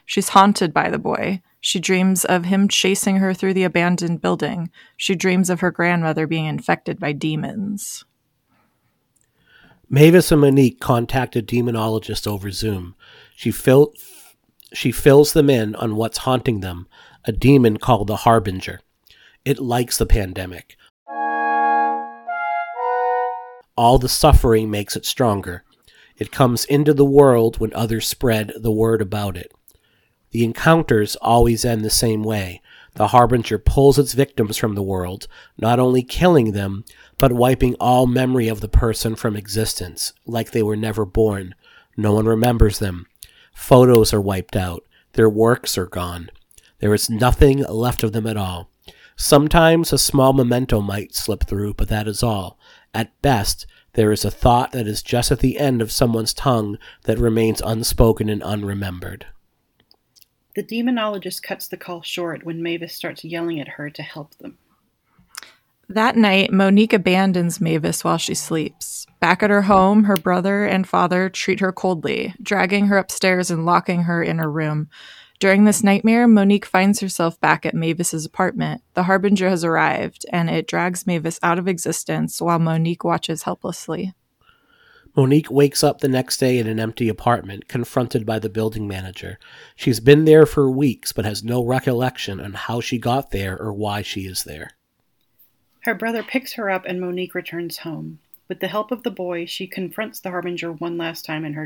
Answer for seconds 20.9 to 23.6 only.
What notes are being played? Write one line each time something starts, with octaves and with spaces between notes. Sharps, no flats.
A#3 D#4 C#5 F5 G#5
F5 G#5
B4 F#5 A#5